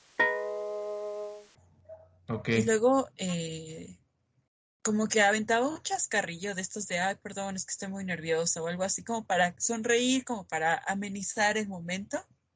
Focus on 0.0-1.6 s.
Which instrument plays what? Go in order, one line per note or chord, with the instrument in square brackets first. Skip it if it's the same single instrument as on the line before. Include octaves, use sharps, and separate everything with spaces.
[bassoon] G#3 [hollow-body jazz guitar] B4 A#5